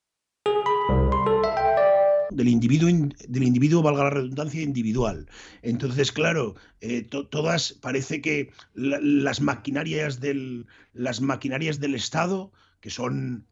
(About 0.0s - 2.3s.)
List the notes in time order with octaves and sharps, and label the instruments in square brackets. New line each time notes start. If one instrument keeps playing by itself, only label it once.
[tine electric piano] G#4
B5
C2
C6
A4
E5
G5
D5